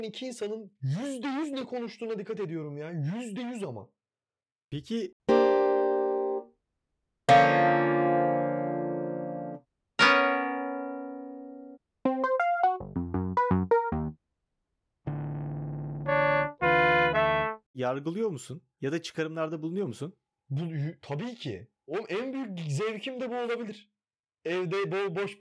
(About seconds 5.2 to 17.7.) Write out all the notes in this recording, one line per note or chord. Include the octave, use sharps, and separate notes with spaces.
A#3 D4 G4 C5
D3 F3 A#3 C#4
B3 C#4 A#4
C4
C5
F5
F#4
G1
F2
F#2
B4
F#2
A#4
D#2
A1 D3
D4 C#5
D2 E3 D4 F4 B4
A3 E5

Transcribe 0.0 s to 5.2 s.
iki insanın yüzde yüz ne konuştuğuna dikkat ediyorum ya. Yüzde yüz ama. Peki